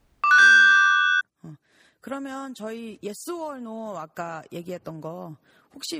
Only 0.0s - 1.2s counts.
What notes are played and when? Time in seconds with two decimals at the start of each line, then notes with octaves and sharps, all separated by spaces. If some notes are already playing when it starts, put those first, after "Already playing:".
0.24 D6
0.31 F#6
0.38 G6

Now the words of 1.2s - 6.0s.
어. 그러면 저희 yes or no 아까 얘기했던 거 혹시